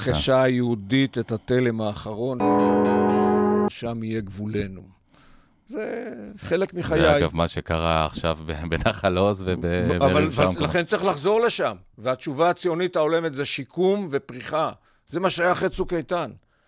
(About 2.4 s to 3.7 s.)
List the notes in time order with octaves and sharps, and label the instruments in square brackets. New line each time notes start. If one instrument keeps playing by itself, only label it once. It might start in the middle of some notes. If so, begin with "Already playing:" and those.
Already playing: [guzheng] A#2 B3 D4 [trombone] G#3
[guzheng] F#2
F#2
F#3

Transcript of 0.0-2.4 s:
המחשה היהודית את התלם האחרון,